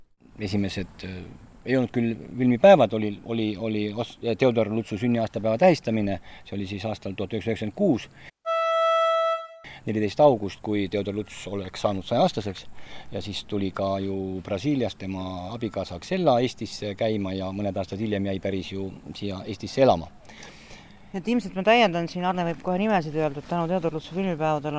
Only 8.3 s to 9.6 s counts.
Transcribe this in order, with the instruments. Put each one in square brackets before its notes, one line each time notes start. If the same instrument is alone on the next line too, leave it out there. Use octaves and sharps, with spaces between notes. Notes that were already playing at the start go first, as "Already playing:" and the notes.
[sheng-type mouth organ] E5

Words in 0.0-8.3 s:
esimesed ei olnud küll filmipäevad, oli, oli, oli Theodor Lutsu sünniaastapäeva tähistamine, see oli siis aastal tuhat üheksasada üheksakümmend kuus,